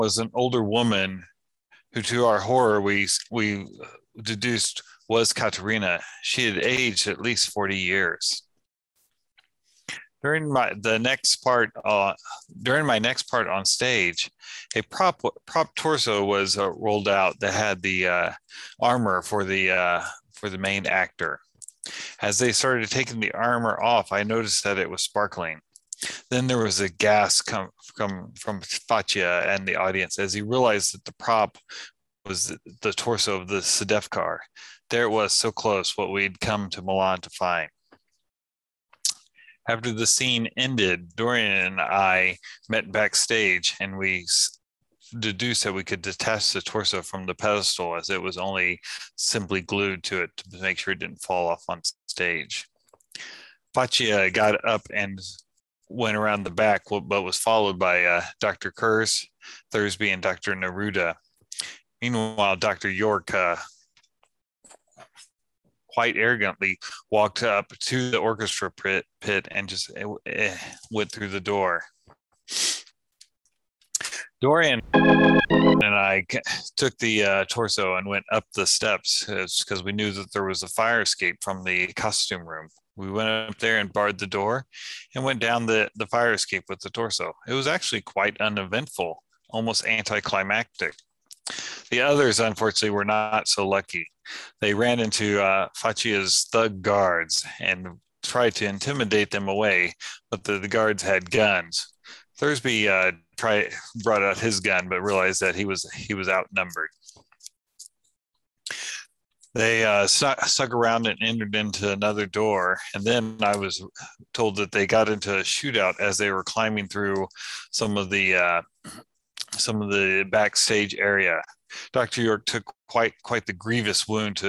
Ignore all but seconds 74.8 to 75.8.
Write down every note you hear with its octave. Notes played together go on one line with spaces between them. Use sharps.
E3 G#3 C4 G#5
E3 G#3 C4 A#5
B5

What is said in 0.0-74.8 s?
was an older woman, who, to our horror, we we deduced was Katerina. She had aged at least forty years during my the next part uh, during my next part on stage a prop prop torso was uh, rolled out that had the uh, armor for the uh, for the main actor as they started taking the armor off i noticed that it was sparkling then there was a gas come from from Faccia and the audience as he realized that the prop was the, the torso of the Sedefkar. There it was, so close, what we'd come to Milan to find. After the scene ended, Dorian and I met backstage and we deduced that we could detach the torso from the pedestal as it was only simply glued to it to make sure it didn't fall off on stage. Faccia got up and went around the back, but was followed by uh, Dr. Kurz, Thursby, and Dr. Neruda. Meanwhile, Dr. York uh, quite arrogantly walked up to the orchestra pit, pit and just eh, eh, went through the door. Dorian